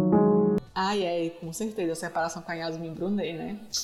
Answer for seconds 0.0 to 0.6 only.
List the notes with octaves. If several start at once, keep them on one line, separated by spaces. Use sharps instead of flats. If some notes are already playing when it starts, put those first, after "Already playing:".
Already playing: D#3 F3 F#3
G#3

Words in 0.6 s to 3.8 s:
Ah, é, com certeza, a separação com a Yasmin Brunet, né?